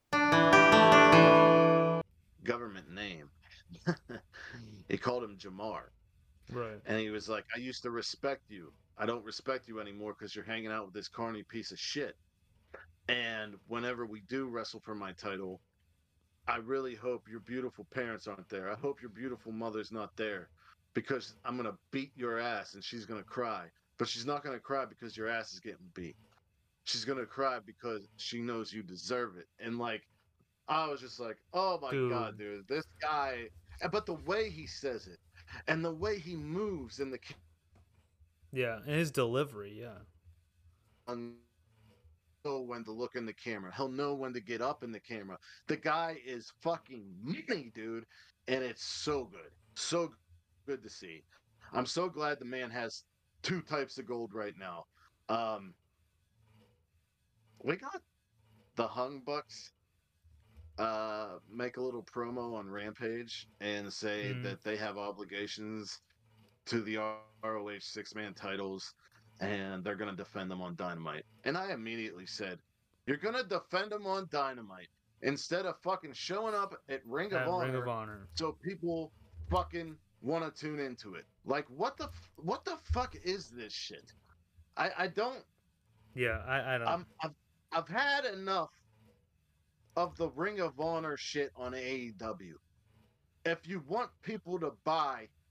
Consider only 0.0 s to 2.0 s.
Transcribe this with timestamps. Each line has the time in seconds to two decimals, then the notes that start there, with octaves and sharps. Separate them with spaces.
0.13 D4
0.32 E3
0.53 G4
0.72 A3
0.92 D4
1.12 E3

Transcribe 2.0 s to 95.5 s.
government name. he called him Jamar. right. And he was like, I used to respect you. I don't respect you anymore because you're hanging out with this carny piece of shit. And whenever we do wrestle for my title, I really hope your beautiful parents aren't there. I hope your beautiful mother's not there because I'm going to beat your ass and she's going to cry. But she's not going to cry because your ass is getting beat. She's going to cry because she knows you deserve it. And like, I was just like, oh my Dude. God, dude, this guy. But the way he says it and the way he moves in the Yeah, and his delivery, yeah. know when to look in the camera. He'll know when to get up in the camera. The guy is fucking money, dude, and it's so good. So good to see. I'm so glad the man has two types of gold right now. Um we got the Hung Bucks uh make a little promo on Rampage and say Mhm. that they have obligations to the ROH six man titles and they're going to defend them on Dynamite. And I immediately said, You're going to defend them on Dynamite instead of fucking showing up at Ring of, At Honor, of Honor. so people fucking want to tune into it. Like, what the f- what the fuck is this shit? I, I don't. Yeah, I, I don't. I'm, I've I've had enough of the Ring of Honor shit on AEW. If you want people to buy